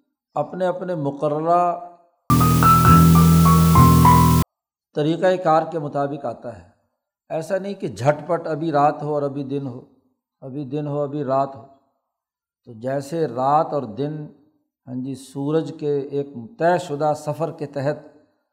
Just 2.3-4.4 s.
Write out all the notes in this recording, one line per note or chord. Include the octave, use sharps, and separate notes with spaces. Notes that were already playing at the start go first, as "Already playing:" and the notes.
Already playing: E1 E2 B2 D6
D#6
E6
E1 E2 B2 E6
D6
C#6
E1 E2 B2 C6
B5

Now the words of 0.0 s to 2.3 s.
اپنے اپنے مقررہ